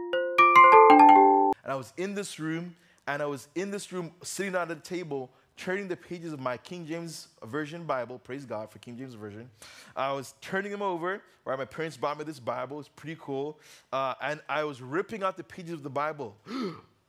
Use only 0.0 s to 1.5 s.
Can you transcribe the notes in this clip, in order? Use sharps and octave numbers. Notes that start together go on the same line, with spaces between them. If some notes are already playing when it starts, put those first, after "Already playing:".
Already playing: F4
C5
F4 D6 D7
C6 C7
C5
A4 A5
D4 G5
A5
G5
G4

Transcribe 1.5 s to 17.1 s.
And I was in this room, and I was in this room sitting at a table turning the pages of my King James Version Bible. Praise God for King James Version. I was turning them over, right? My parents bought me this Bible. It's pretty cool. Uh, and I was ripping out the pages of the Bible.